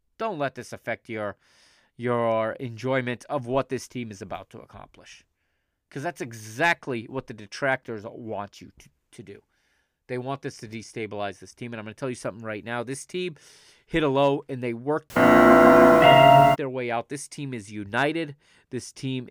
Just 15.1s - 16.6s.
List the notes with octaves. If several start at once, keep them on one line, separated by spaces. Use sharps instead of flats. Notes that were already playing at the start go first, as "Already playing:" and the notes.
A#1 E3 A#3 C4 F4
C#3 E5 F5 A#5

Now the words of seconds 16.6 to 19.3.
their way out. This team is united. This team